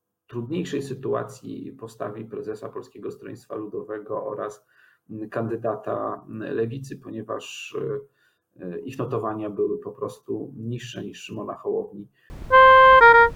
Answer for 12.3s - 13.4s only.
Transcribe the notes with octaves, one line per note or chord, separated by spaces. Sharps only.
C5
A#4
A#4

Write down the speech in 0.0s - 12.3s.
trudniejszej sytuacji postawi prezesa Polskiego Stronnictwa Ludowego oraz kandydata lewicy, ponieważ e, ich notowania były po prostu niższe niż Szymona Hołowni